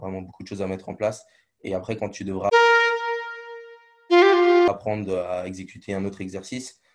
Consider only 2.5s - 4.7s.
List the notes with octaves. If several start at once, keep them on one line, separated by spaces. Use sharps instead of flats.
A#4
F4
G4
F4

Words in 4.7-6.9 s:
apprendre à exécuter un autre exercice,